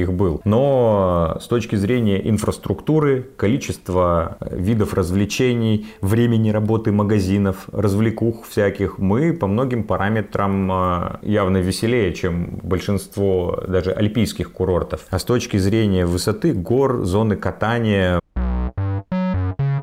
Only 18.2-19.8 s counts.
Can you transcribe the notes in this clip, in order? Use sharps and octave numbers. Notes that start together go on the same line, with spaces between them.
B1
G2
F#3
F#2
C#3